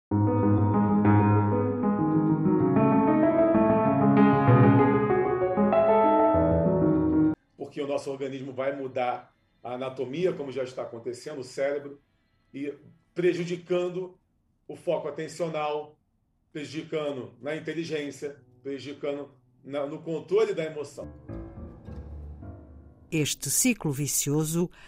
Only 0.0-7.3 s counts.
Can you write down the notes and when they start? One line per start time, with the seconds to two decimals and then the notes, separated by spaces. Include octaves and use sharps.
0.11 G#2
0.27 B3
0.43 G#2
0.58 G#2
0.74 G#3
0.89 G#3
1.05 G#2
1.20 G#2
1.35 G#4
1.52 B3
1.67 B3
1.83 G#3
1.99 D#3
2.14 D#3
2.29 D#3
2.45 F#3
2.60 C#3
2.76 A3
2.92 A3
3.07 D#4
3.23 E4
3.38 E4
3.54 A3
3.70 A3
3.85 C#3
4.01 G#3
4.17 G#3
4.32 C#3
4.47 B2
4.63 G#3
4.79 G#4
4.94 G#4
5.10 F#4
5.25 F#4
5.41 C#5
5.57 G#3
5.72 E5
5.88 A4
6.03 D#4
6.19 E5
6.34 E2
6.51 E2
6.66 F#3
6.82 D#3
6.97 D#3
7.12 D#3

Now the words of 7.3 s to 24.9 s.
porque o nosso organismo vai mudar a anatomia, como já está acontecendo, o cérebro, e prejudicando o foco atencional, prejudicando na inteligência, prejudicando no controle da emoção. Este ciclo vicioso